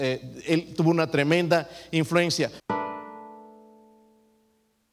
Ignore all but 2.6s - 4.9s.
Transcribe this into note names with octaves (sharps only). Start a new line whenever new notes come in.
A3 D4 A#4 B4